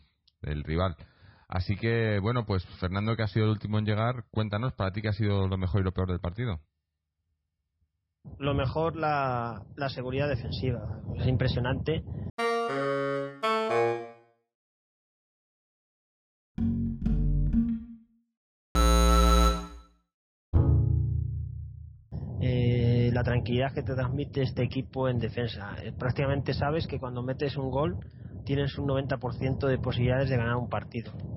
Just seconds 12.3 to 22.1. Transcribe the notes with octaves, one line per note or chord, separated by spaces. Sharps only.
A#3
C#3
A3
A#2
F#1
F#1 D3
A#3
A#1 E6
E1 D#2 A2 C#3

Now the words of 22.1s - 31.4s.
eh, la tranquilidad que te transmite este equipo en defensa. Eh, prácticamente sabes que cuando metes un gol tienes un 90% de posibilidades de ganar un partido.